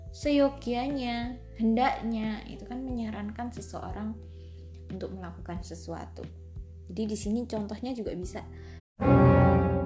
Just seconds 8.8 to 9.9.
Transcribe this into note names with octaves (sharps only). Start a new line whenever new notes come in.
C2 F2 B2 F#3 G3 C#4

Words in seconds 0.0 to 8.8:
seyogianya hendaknya. Itu kan menyarankan seseorang untuk melakukan sesuatu. Jadi di sini contohnya juga bisa